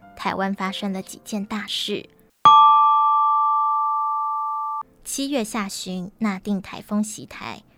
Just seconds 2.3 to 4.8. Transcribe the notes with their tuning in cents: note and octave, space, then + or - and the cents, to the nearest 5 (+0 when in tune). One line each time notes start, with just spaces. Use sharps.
A5 +0 D6 +0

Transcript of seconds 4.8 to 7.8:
七月下旬，纳定台风袭台，